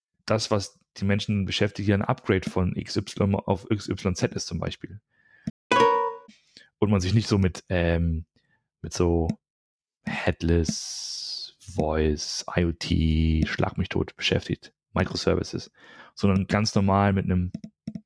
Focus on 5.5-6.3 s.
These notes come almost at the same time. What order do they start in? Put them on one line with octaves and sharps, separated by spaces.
B4 C#5 A#4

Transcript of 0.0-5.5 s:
das, was die Menschen beschäftigt, ein Upgrade von XY auf XYZ ist zum Beispiel.